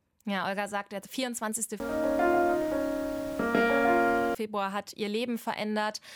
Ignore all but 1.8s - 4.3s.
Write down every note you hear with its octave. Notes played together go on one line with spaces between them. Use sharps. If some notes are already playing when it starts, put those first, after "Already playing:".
Already playing: A#3 C#4
D#4
C#4
F4
F4
D#4
C#4
A#3
A#3
C#4
F4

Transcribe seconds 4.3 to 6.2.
Februar hat ihr Leben verändert.